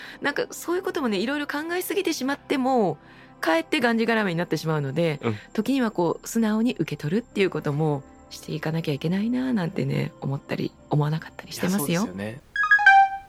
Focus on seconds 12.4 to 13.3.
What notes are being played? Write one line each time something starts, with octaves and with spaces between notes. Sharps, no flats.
G#6
D#6
G#6
G#5
G5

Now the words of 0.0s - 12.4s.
なんかそういうこともね、いろいろ考えすぎてしまっても、かえってがんじがらめになってしまうので、うん時にはこう、素直に受け取るっていうこともしていかなきゃいけないな、なんてね、思ったり、思わなかったりしてますよ。すよね。